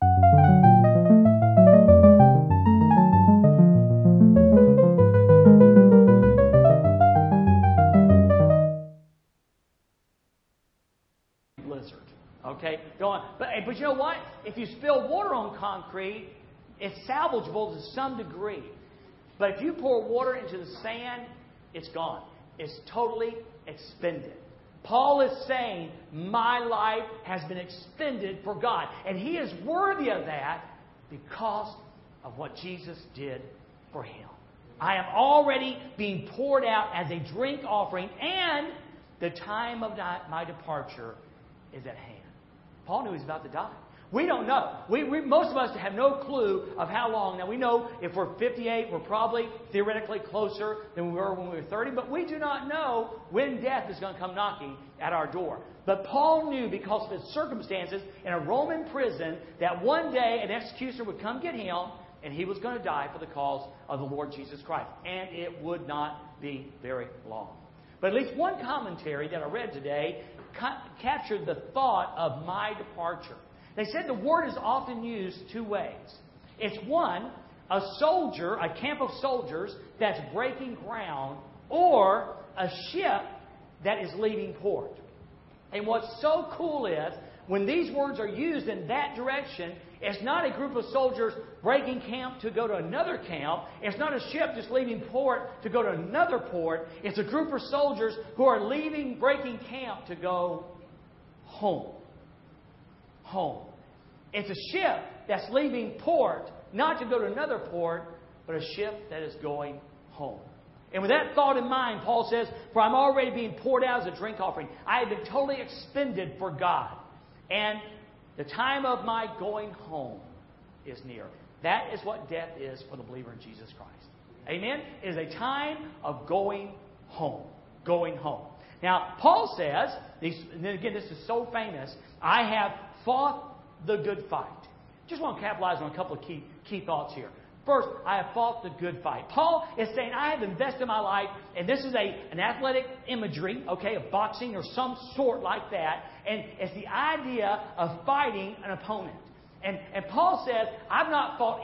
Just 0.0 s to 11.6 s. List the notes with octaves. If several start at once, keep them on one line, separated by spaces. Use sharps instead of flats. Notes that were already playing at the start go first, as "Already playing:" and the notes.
F#2 F#5
F#2
F5
D3
G5
F#3 F#5
A#2 G5
A#2 D#5
F3
A3 D#5
A2 E5
A2 F5
F#3 E5
D5
A3 D#5
F2 D5
G#3 D5
C3 G5
D#3
F#2 A5
A3 A#5
D#3 A#5
G#5
F#3 A5
G2 A5
G#3
D3 D#5
F3
A#2
A#2
F3
A3
E2 C#5
G#3 B4
C#3
C5
F3
G#2 B4
G#2 B4
D#3 B4
G#3 A#4
A#2 B4
G3 B4
G3 A#4
A#2 B4
C#2 B4
C#2 C#5
C3 D5
E5
D#3 D#5
G2 E5
G2 F5
D#3 G5
G3 G#5
F#2 G#5
F#2 G5
D#3 F5
G3 E5
F#2 D#5
F#2
D5
D#3
D#5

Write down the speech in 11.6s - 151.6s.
blizzard. Okay? Don't, but, but you know what? If you spill water on concrete, it's salvageable to some degree. But if you pour water into the sand, it's gone. It's totally expended. Paul is saying, My life has been expended for God. And he is worthy of that because of what Jesus did for him. I am already being poured out as a drink offering, and the time of my departure is at hand. Paul knew he was about to die. We don't know. We, we, most of us have no clue of how long. Now, we know if we're 58, we're probably theoretically closer than we were when we were 30, but we do not know when death is going to come knocking at our door. But Paul knew because of his circumstances in a Roman prison that one day an executioner would come get him and he was going to die for the cause of the Lord Jesus Christ. And it would not be very long. But at least one commentary that I read today ca- captured the thought of my departure. They said the word is often used two ways. It's one, a soldier, a camp of soldiers that's breaking ground, or a ship that is leaving port. And what's so cool is when these words are used in that direction, it's not a group of soldiers breaking camp to go to another camp. It's not a ship just leaving port to go to another port. It's a group of soldiers who are leaving, breaking camp to go home home. It's a ship that's leaving port, not to go to another port, but a ship that is going home. And with that thought in mind, Paul says, For I'm already being poured out as a drink offering. I have been totally expended for God. And the time of my going home is near. That is what death is for the believer in Jesus Christ. Amen? It is a time of going home. Going home. Now, Paul says, and again, this is so famous, I have fought the good fight. Just want to capitalize on a couple of key, key thoughts here. First, I have fought the good fight. Paul is saying, I have invested my life, and this is a, an athletic imagery, okay, of boxing or some sort like that, and it's the idea of fighting an opponent. And, and Paul says, I've not fought